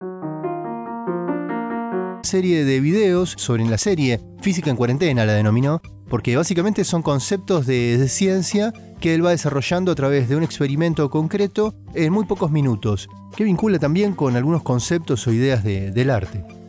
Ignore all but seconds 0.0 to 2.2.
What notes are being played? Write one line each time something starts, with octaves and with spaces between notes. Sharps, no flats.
F#3
D#3
F4
A#3
A#3
F3
D4
A#3
A#3
F#3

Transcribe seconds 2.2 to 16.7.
serie de videos sobre la serie Física en cuarentena, la denominó, porque básicamente son conceptos de, ciencia que él va desarrollando a través de un experimento concreto en muy pocos minutos, que vincula también con algunos conceptos o ideas de, del arte.